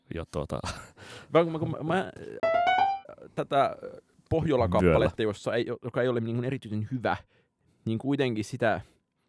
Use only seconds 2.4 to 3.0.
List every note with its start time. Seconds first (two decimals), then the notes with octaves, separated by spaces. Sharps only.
2.43 E5
2.54 F5
2.67 F#5
2.78 G5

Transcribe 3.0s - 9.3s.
tätä Pohjola-kappaletta, jossa ei, joka ei ole niin erityisen hyvä, niin kuitenkin sitä